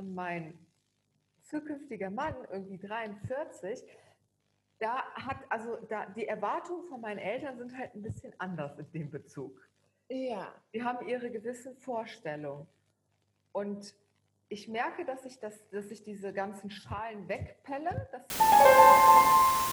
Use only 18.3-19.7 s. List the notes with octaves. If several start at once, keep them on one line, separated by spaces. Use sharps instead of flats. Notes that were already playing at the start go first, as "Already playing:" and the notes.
A5
G#5
C#5
C5
A5
C6
A5
C6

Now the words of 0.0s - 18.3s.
und mein zukünftiger Mann irgendwie 43, da hat, also da, die Erwartungen von meinen Eltern sind halt ein bisschen anders in dem Bezug. Ja. Die haben ihre gewissen Vorstellungen. Und ich merke, dass ich, das, dass ich diese ganzen Schalen wegpelle, dass